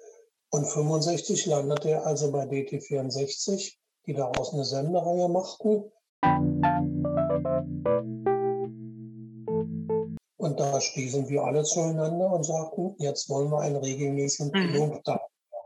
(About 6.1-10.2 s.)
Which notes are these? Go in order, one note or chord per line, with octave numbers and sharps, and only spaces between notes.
F2 D3 F3 B3 D4 G5 B5
F5 A5
D5
E5
B4 D5
C5 E5
B2 A3 E4 B4 D5
G4
G2 E3 A3 A4
A4